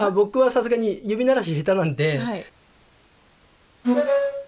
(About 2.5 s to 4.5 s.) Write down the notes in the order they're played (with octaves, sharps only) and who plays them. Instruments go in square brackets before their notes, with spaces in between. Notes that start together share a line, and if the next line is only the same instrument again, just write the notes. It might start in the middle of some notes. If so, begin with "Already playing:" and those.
[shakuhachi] B3
D5
C#5